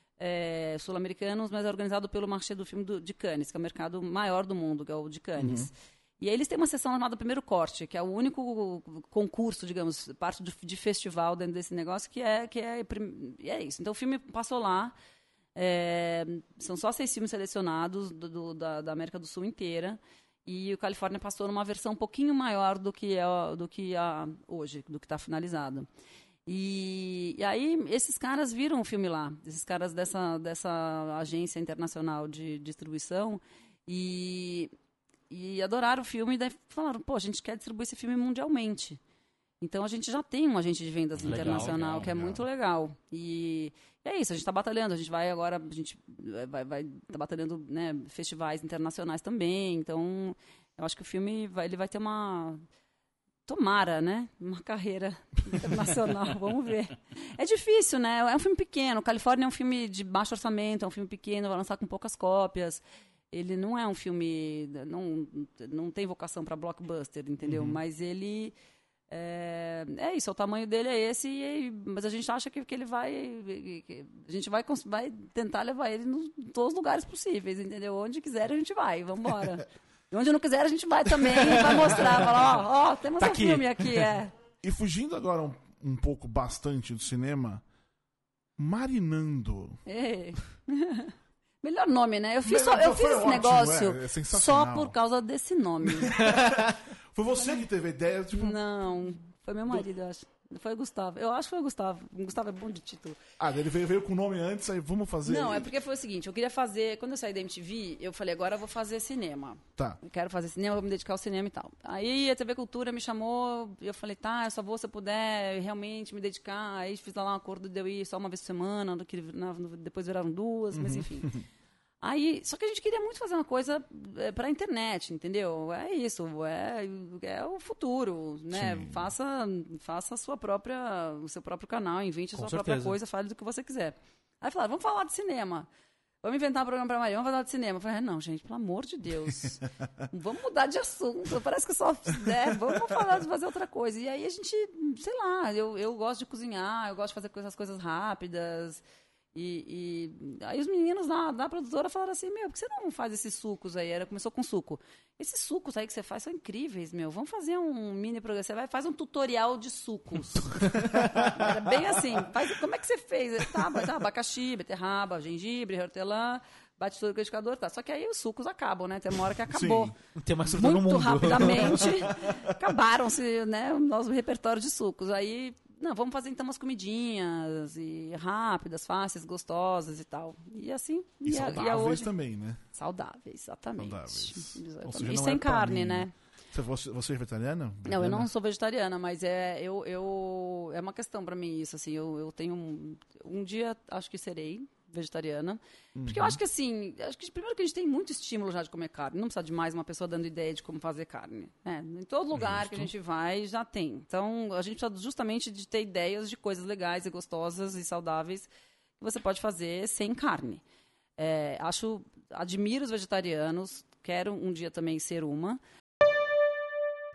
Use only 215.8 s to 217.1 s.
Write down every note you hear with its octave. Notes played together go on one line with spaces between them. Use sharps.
D5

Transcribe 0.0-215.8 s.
é, sul-americanos, mas é organizado pelo Marché do Filme do- de Cannes, que é o mercado maior do mundo, que é o de Cannes. E aí eles têm uma sessão chamada Primeiro Corte, que é o único concurso, digamos, parte de festival dentro desse negócio, que é, que é, é isso. Então o filme passou lá, é, são só seis filmes selecionados do- do- da, da América do Sul inteira. E o Califórnia passou numa versão um pouquinho maior do que é do que a, hoje, do que está finalizado. E, e aí esses caras viram o filme lá, esses caras dessa, dessa agência internacional de distribuição e, e adoraram o filme e daí falaram, pô, a gente quer distribuir esse filme mundialmente. Então a gente já tem um agente de vendas Legal, internacional legal, que é legal. muito legal. E é isso, a gente está batalhando, a gente vai agora, a gente vai, vai tá batalhando né, festivais internacionais também. Então, eu acho que o filme vai, ele vai ter uma. Tomara, né? Uma carreira internacional, vamos ver. É difícil, né? É um filme pequeno. Califórnia é um filme de baixo orçamento, é um filme pequeno, vai lançar com poucas cópias. Ele não é um filme. Não, não tem vocação para blockbuster, entendeu? Mas ele. É, é isso, o tamanho dele é esse, e- mas a gente acha que, que ele vai. que a gente vai, vai tentar levar ele nos- em todos os lugares possíveis, entendeu? Onde quiser a gente vai, vamos embora. E onde não quiser a gente vai também, vai mostrar, falar, ó, ó, temos Tá um aqui. filme aqui, é. E fugindo agora um, um pouco bastante do cinema, Marinando. É. Melhor nome, né? Eu fiz, só, eu fiz esse ótimo, negócio é, é só por causa desse nome. Foi você que teve a ideia, tipo, Não, foi meu marido, eu acho. Foi o Gustavo. Eu acho que foi o Gustavo. O Gustavo é bom de título. ah, ele veio, veio com o nome antes, aí vamos fazer. Não, é porque foi o seguinte, eu queria fazer, quando eu saí da MTV, eu falei, agora eu vou fazer cinema. Tá. Eu quero fazer cinema, vou me dedicar ao cinema e tal. Aí a TV Cultura me chamou, e eu falei, tá, eu só vou se eu puder realmente me dedicar. Aí fiz lá um acordo de eu ir só uma vez por semana, que depois viraram duas, mas enfim. Aí, só que a gente queria muito fazer uma coisa é, pra internet, entendeu? É isso, é, é o futuro, né? Sim. Faça, faça a sua própria, o seu próprio canal, invente a Com sua própria certeza. coisa, fale do que você quiser. Aí falaram, vamos falar de cinema. Vamos inventar um programa pra Maria, vamos falar de cinema. Eu falei, ah, não, gente, pelo amor de Deus. vamos mudar de assunto. Parece que só. É, vamos falar de fazer outra coisa. E aí a gente, sei lá, eu, eu gosto de cozinhar, eu gosto de fazer essas coisas rápidas. E, e aí os meninos da, da produtora falaram assim, meu, por que você não faz esses sucos aí? Era, começou com suco. Esses sucos aí que você faz são incríveis, meu. Vamos fazer um mini programa. Você vai faz um tutorial de sucos. Era bem assim. Faz, como é que você fez? Tá, tá, abacaxi, beterraba, gengibre, hortelã, bate tudo no liquidificador, tá. Só que aí os sucos acabam, né? Tem uma hora que acabou. Tem mais fruta no Muito mundo. rapidamente acabaram-se né, o nosso repertório de sucos. Aí não, vamos fazer então umas comidinhas e rápidas, fáceis, gostosas e tal. E assim. E, a- saudáveis hoje- também, né? Saudáveis, exatamente. Saudáveis. Exatamente. Seja, e sem é carne, mim. né? Você, você, é vegetariana? Não, eu não sou vegetariana, mas é eu, eu é uma questão pra mim isso assim. Eu, eu tenho um, um dia acho que serei vegetariana, porque eu Uhum. acho que assim, acho que primeiro que a gente tem muito estímulo já de comer carne. Não precisa de mais uma pessoa dando ideia de como fazer carne. né? Em todo lugar que a gente vai já tem. Então a gente precisa justamente de ter ideias de coisas legais e gostosas e saudáveis que você pode fazer sem carne. É, acho, admiro os vegetarianos, quero um dia também ser uma.